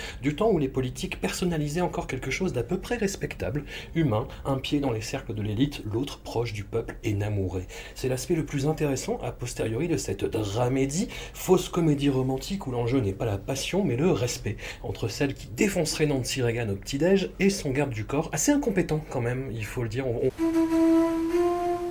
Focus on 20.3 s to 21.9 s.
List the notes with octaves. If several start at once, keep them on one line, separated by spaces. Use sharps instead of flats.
E4
E4
E4
F4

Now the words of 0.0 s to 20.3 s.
du temps où les politiques personnalisaient encore quelque chose d'à peu près respectable, humain, un pied dans les cercles de l'élite, l'autre proche du peuple et namouré. C'est l'aspect le plus intéressant a posteriori de cette dramédie, fausse comédie romantique où l'enjeu n'est pas la passion mais le respect, entre celle qui défoncerait Nancy Reagan au petit-déj et son garde du corps, assez incompétent quand même, il faut le dire, on, on